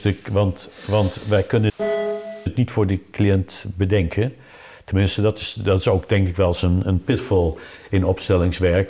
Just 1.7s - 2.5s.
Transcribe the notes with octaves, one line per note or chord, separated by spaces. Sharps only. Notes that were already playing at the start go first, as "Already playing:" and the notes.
G#3 E5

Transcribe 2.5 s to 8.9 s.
het niet voor de cliënt bedenken. Tenminste, dat is, dat is ook denk ik wel eens een, een pitfall in opstellingswerk.